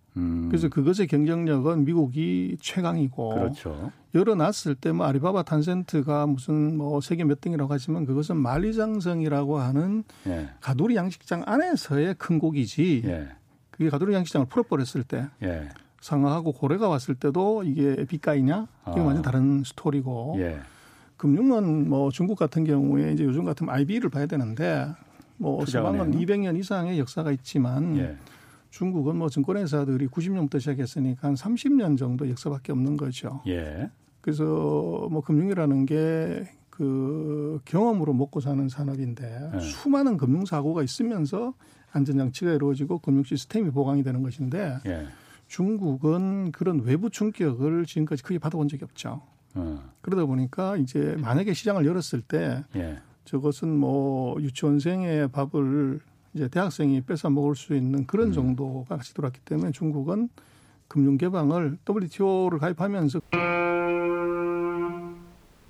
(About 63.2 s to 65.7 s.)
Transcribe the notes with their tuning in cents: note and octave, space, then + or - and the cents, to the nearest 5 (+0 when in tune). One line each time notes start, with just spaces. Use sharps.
F3 -15